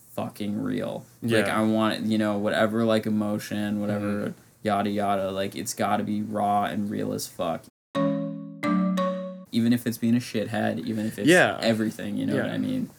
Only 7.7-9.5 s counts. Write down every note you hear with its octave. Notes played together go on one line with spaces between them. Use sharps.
E3 G#3 C#4 C#5 C#6
F#3 A3 D4 D5 D6
C#5 C#6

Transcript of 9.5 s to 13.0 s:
Even if it's being a shithead, even if it's Yeah. everything, you know what I mean?